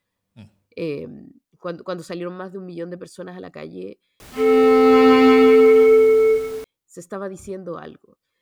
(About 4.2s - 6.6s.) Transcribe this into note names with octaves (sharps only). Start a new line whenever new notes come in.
C4 A4